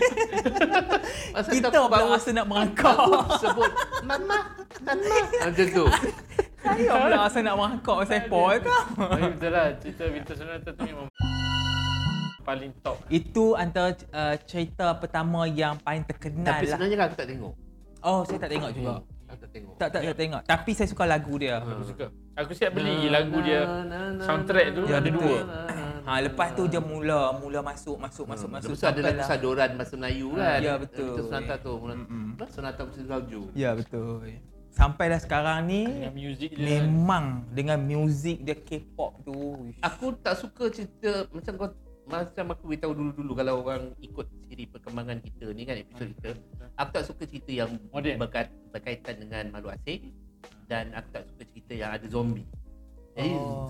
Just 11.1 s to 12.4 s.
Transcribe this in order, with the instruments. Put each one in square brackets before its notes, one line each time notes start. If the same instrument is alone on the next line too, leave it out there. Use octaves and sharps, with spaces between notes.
[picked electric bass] F#1 C4 [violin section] B5 F6 F#6
[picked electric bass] D#3 F#3 A3